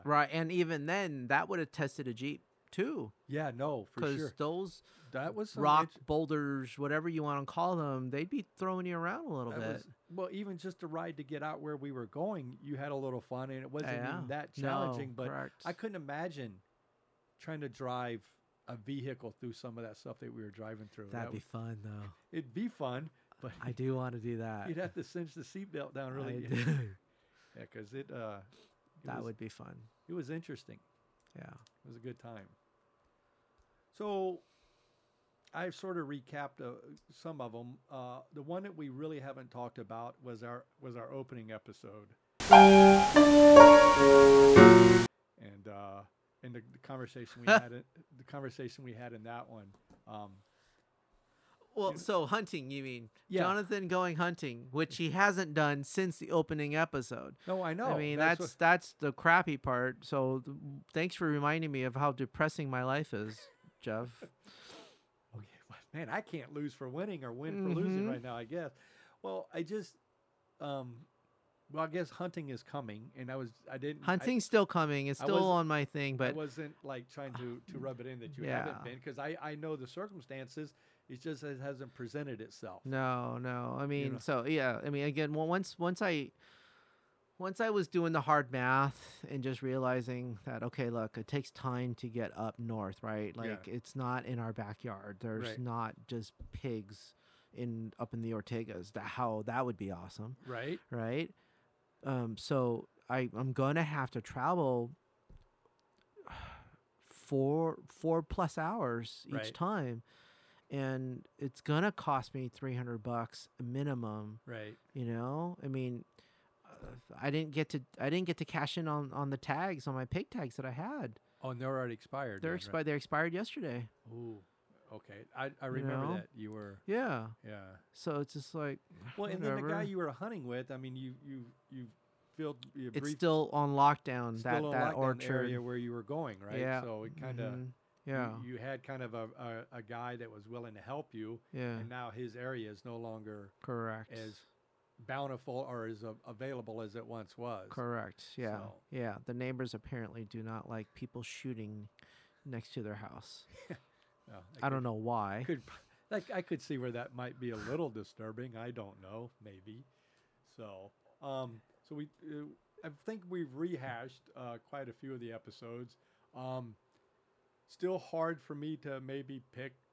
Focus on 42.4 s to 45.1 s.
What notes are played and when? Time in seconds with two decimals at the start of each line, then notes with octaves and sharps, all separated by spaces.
42.51 G3 F5 G5 G#5
43.16 D4 D5
43.56 A#4 C#5
43.97 C#3
44.56 A#2 F#3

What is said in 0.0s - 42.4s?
right, and even then, that would have tested a Jeep too, Yeah, no, for because sure. those That was rock int- boulders, whatever you want to call them, they'd be throwing you around a little that bit. was- well, even just the ride to get out where we were going, you had a little fun, and it wasn't Yeah. even that No, challenging. but correct. I couldn't imagine trying to drive a vehicle through some of that stuff that we were driving through. That'd That be was- fun though. it'd be fun, but I do want to do that. you'd have to cinch the seatbelt down really. Yeah, because it uh, it that was, would be fun. it was interesting. Yeah. It was a good time. So, I've sort of recapped uh, some of them. Uh, the one that we really haven't talked about was our was our opening episode,